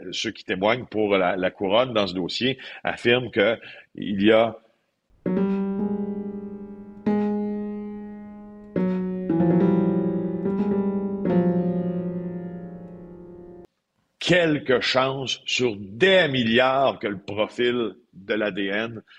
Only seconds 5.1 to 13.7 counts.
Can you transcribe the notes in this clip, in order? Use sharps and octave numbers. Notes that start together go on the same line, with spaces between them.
F#3
G3
G#3
G#3
F#3
E3
F3
F#3
G3
G3
G#3
G3
F#3
F3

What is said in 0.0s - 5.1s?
ceux qui témoignent pour la, couronne dans ce dossier affirment qu'il y a